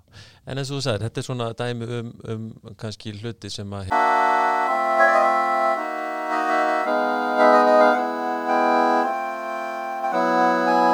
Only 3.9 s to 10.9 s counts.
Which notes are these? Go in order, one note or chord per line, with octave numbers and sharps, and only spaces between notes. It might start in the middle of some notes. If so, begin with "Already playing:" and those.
Already playing: A#3 D4 F#4 E5
A3 C4 F4
C#5
D5
D#5
E5
A#3 D#4 F#4
D#5
E5
E5
G#3 B3 D#4 F5
E5
D#5
D#5
F5
G#3 B3 E4 F#5
G5
A3 C4 F4
G5
F#3 B3 E4 F#5
G#5